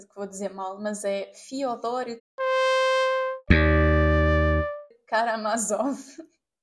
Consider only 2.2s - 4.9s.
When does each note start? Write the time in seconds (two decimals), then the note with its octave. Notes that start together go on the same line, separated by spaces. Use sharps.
2.41 C5
3.50 D#2 D5